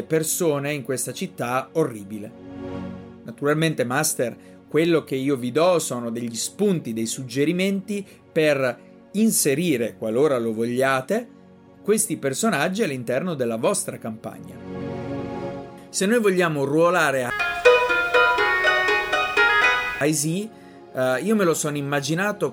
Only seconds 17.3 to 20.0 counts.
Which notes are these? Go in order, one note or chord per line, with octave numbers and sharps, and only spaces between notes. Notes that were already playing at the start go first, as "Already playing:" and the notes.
Already playing: G#4
F4
B4 D#5
F4 F5
B4 D#5 F5
F#4 G#4
D#5 F#5
G#4
D#5 F#5
G#4 A#4
G#4
B4 D#5 F#5